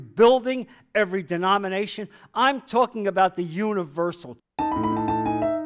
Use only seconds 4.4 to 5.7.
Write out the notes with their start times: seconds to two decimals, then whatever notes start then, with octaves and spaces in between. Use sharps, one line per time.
4.59 D#4 A5
4.72 B5
4.76 A2
4.83 B5
4.92 D#4
4.97 A5
5.08 A2 A5
5.26 D#4 G#5
5.42 D#4 E5